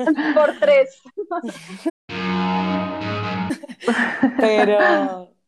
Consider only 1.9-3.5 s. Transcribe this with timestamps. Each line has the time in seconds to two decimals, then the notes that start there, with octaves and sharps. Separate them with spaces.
2.10 F#2 F4
2.55 D#4
3.01 G#2
3.23 F#2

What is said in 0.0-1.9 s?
Por tres.